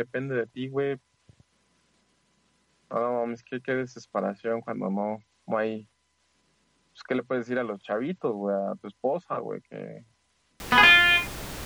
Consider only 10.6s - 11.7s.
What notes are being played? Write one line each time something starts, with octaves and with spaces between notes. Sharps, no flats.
B3
G#4
F4